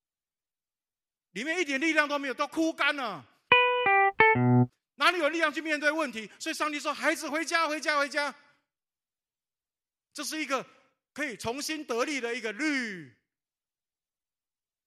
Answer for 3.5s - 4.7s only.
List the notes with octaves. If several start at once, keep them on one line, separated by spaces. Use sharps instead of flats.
B4
G4
A4
B2